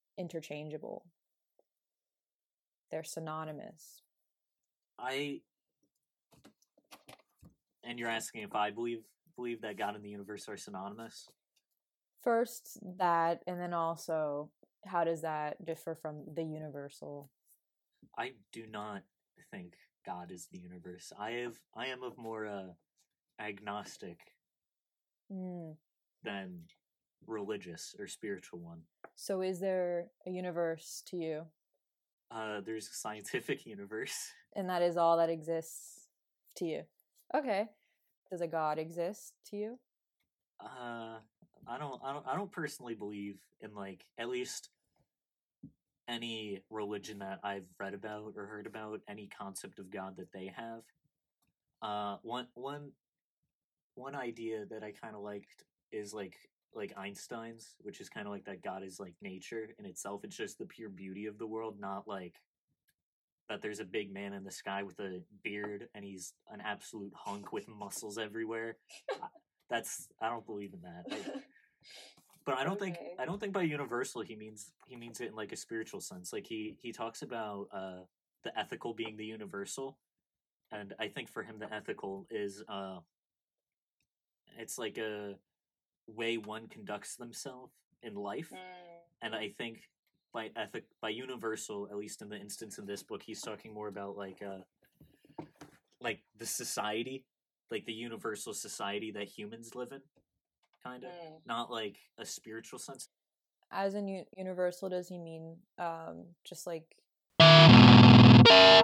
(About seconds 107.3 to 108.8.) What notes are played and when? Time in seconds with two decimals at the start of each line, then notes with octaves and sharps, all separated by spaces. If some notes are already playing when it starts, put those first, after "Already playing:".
107.40 D#3 E5
107.68 G#2 B2
108.46 A#4 E5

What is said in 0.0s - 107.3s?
interchangeable. They're synonymous. I and you're asking if i believe believe that god and the universe are synonymous? First that and then also how does that differ from the universal? I do not think god is the universe. I have i am of more uh agnostic mm. than religious or spiritual one. So is there a universe to you? Uh there's a scientific universe. And that is all that exists to you? Okay. Does a god exist to you? Uh i don't i don't i don't personally believe in like at least any religion that i've read about or heard about any concept of god that they have. Uh one one one idea that i kind of liked is like like einstein's which is kind of like that god is like nature in itself. It's just the pure beauty of the world not like that there's a big man in the sky with a beard and he's an absolute hunk with muscles everywhere. That's I don't believe in that. I, but I don't think I don't think by universal he means he means it in like a spiritual sense. Like he he talks about uh the ethical being the universal, and I think for him the ethical is uh it's like a way one conducts themselves in life, Mm. and I think by ethic by universal at least in the instance in this book he's talking more about like uh like the society like the universal society that humans live in kind of Mm. not like a spiritual sense? As in u- universal, does he mean um, just like